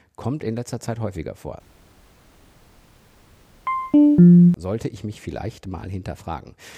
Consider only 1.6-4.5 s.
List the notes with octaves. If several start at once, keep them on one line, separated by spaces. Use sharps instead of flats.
C6
D4
F3